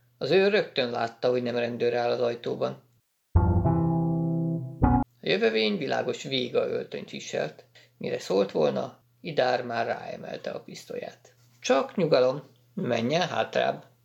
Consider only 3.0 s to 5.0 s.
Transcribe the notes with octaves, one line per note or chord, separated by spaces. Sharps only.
E2 G2 F3
C3 E3
F1 B1 B3 C#4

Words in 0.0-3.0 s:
Az ő rögtön látta, hogy nem rendőr áll az ajtóban.